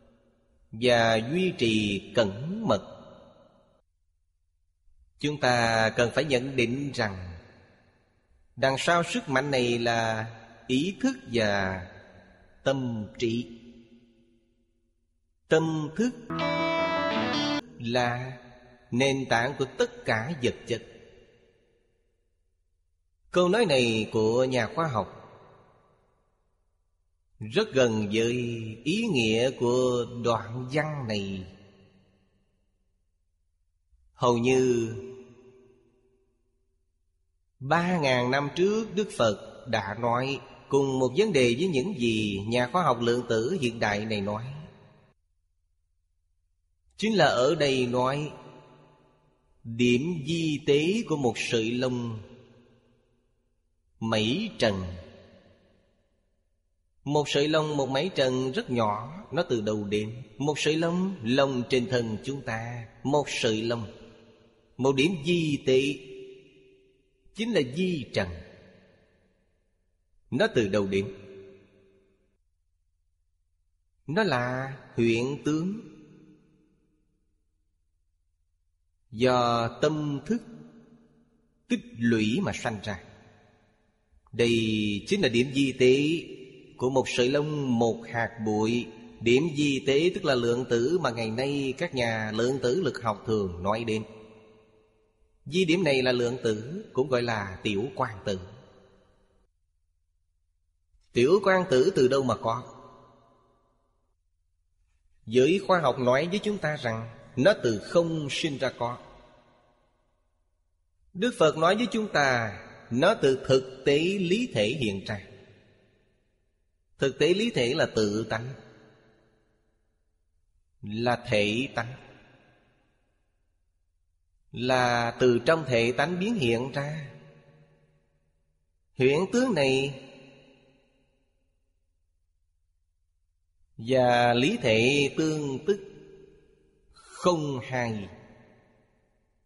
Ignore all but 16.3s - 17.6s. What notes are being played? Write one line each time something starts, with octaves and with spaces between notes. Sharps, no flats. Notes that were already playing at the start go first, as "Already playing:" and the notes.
Already playing: E2 E3
D4 E4
E3
F#2
D4
A2 A3
B3
D3 D4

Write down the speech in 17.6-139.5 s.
là nền tảng của tất cả vật chất. Câu nói này của nhà khoa học Rất gần với ý nghĩa của đoạn văn này. Hầu như Ba ngàn năm trước, Đức Phật đã nói Cùng một vấn đề với những gì nhà khoa học lượng tử hiện đại này nói. Chính là ở đây nói, Điểm di tế của một sợi lông Mấy trần. Một sợi lông một mấy trần rất nhỏ, Nó từ đầu đến. Một sợi lông lông trên thân chúng ta. Một sợi lông. Một điểm di tế. Chính là di trần. Nó từ đầu đến. Nó là huyện tướng. Do tâm thức Tích lũy mà sanh ra. Đây chính là điểm di tế Của một sợi lông một hạt bụi. Điểm di tế tức là lượng tử Mà ngày nay các nhà lượng tử lực học thường nói đến. Di điểm này là lượng tử, Cũng gọi là tiểu quan tử. Tiểu quan tử từ đâu mà có? Giới khoa học nói với chúng ta rằng, Nó từ không sinh ra có. Đức Phật nói với chúng ta nó từ thực tế lý thể hiện ra. Thực tế lý thể là tự tánh, Là thể tánh. Là từ trong thể tánh biến hiện ra. Hiện tướng này Và lý thể tương tức Không hai.